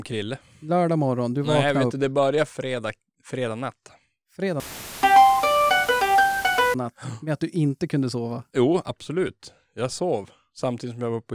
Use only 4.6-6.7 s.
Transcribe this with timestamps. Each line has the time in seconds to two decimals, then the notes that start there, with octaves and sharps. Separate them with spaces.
5.03 G4
5.16 C6
5.43 D5
5.71 F#5
5.89 B4
6.01 G4
6.18 G6
6.45 F#5
6.58 B4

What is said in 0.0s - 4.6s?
Krille. Lördag morgon, du Nej, vaknade vet upp du, det började fredag, fredag natt. fredag